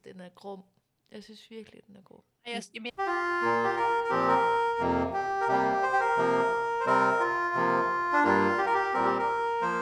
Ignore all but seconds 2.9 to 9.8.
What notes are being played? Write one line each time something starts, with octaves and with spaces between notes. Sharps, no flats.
G4
F4
A#2 A#3
G4
A#4
A#4
A#2 F3 C4 G4
A#4
F2 C3 A#3
G4
A#4
C3 G3 A#3 G4
C5
G4
A#4
C3 F3 A#3
C5
C3 G3 C4 A#4
F4
C3 F3 A#3
D4
G2 G3 A#3 F4
G4
A#4
G4
A#2 G3 C4 A#4
G4
A#4
F3 A#3 C5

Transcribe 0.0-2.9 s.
den er grum. Jeg synes virkelig, den er god. Jeg, jamen,